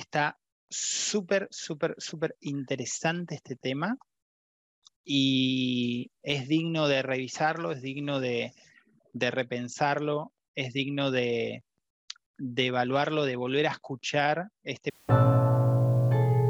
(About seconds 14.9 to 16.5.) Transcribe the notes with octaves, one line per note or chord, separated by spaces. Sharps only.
A1 B2 F#5 A5 E6
G#4 A4